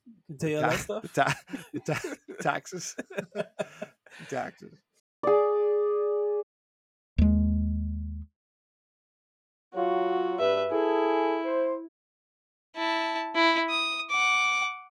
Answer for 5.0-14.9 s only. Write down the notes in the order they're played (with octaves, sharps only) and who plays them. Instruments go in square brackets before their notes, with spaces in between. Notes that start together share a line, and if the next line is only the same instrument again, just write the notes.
[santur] G#4 D5
[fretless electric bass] D#2 G#3
[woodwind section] F#3 F4 [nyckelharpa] F#4
[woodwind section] G2 [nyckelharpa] B4 E5
[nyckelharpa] E4 [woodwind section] G#4 A4
[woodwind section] C5
[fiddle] E4 A5
E4
D#6
F#5 D6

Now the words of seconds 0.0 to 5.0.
Can tell you all that stuff. ta- ta- taxes. taxes.